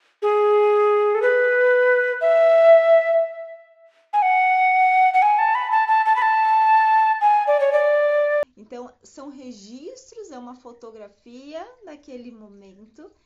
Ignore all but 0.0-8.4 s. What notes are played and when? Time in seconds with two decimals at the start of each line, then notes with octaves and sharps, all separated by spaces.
0.22 G#4
1.15 A4
1.22 B4
2.21 E5
4.13 G#5
4.22 F#5
5.14 F#5
5.22 G#5
5.38 A5
5.55 B5
5.71 A5
5.88 A5
6.06 A5
6.16 B5
6.22 A5
7.21 G#5
7.47 D5
7.60 C#5
7.73 D5